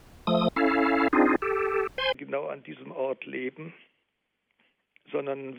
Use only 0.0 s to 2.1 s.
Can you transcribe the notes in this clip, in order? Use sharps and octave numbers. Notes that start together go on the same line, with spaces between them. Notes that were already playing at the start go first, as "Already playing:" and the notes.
F3 A3 D#6
C#4 E4 A4 F5
C4 D4 D#4 F4 G#4
G4 A4
C5 G#5 C6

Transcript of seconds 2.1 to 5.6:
genau an diesem Ort leben, sondern